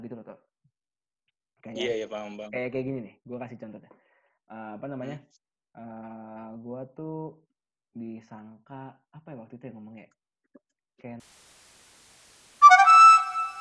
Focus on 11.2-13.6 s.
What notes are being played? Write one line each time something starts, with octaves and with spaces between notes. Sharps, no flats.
D6
F#5
G5
E6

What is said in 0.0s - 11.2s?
gitu loh tuh. Kayak Iya, iya, paham, Bang. kayak kayak gini nih, gua kasih contoh deh. Eh, apa namanya? Eh, gua tuh disangka apa ya waktu itu yang ngomongnya? Kayak